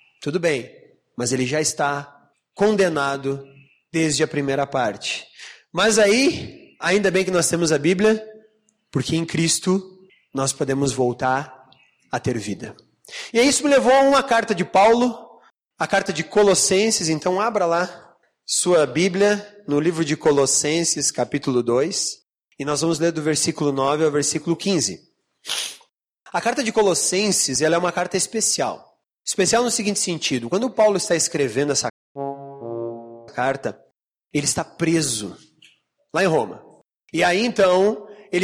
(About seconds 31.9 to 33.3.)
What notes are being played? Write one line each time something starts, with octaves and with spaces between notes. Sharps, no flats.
C#3
A#2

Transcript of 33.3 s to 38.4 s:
carta, ele está preso lá em Roma. E aí então, ele